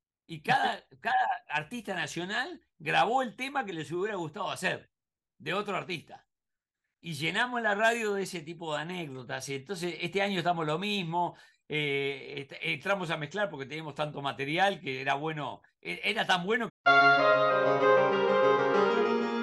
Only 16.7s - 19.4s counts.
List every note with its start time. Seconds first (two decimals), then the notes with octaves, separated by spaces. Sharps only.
16.86 C#3 C#5 F5
17.01 C#3
17.17 C#3 C5 D#5
17.32 C#3
17.49 G3 C5 D#5
17.65 C#3
17.79 C#3 G#4 C5
17.95 G3 G4 A#4
18.11 G3 G4 A#4
18.27 G3 G#4 C5
18.42 C#3 G#4 C5
18.58 C#3 G4 A#4
18.73 G3 G#4
18.85 A#4
18.90 A#3
18.95 F4 G#4
19.05 A#3
19.21 A#3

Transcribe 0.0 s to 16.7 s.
Y cada, cada artista nacional grabó el tema que les hubiera gustado hacer de otro artista y llenamos la radio de ese tipo de anécdotas. Entonces, este año estamos lo mismo. Eh, entramos a mezclar porque teníamos tanto material que era bueno, e, era tan bueno